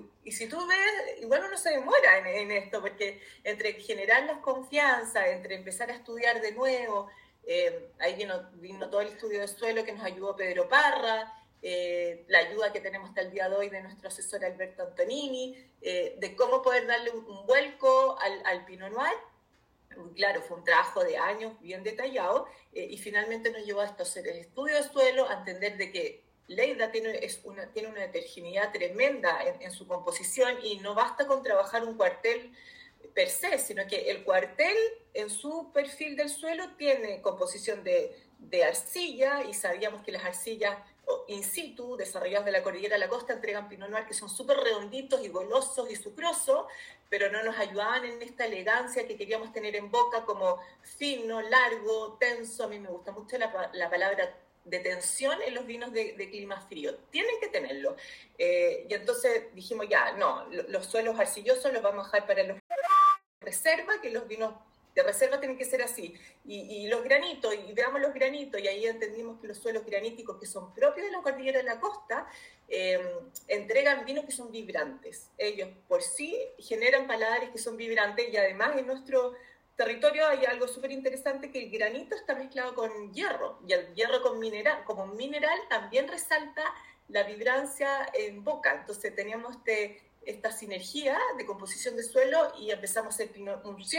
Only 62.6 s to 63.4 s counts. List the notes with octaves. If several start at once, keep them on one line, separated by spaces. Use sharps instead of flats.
F5
C#5
F5
D6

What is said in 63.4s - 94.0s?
reservas, que los vinos de reserva tienen que ser así. Y, los granitos, y veamos los granitos, y ahí entendimos que los suelos graníticos que son propios de la cordillera de la costa, eh, entregan vinos que son vibrantes. Ellos por sí generan paladares que son vibrantes y además en nuestro territorio hay algo súper interesante que el granito está mezclado con hierro y el hierro con mineral, como mineral también resalta la vibrancia en boca. Entonces teníamos este esta sinergia de composición de suelo y empezamos a hacer un,